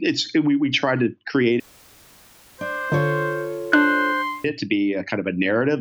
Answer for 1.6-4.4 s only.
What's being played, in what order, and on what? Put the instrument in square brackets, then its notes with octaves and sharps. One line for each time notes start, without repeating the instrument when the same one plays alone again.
[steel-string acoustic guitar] D4 [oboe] C5
[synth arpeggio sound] D3 [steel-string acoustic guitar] F4 A4 C#5
[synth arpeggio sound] D4 [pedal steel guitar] C5 F#6 [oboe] C6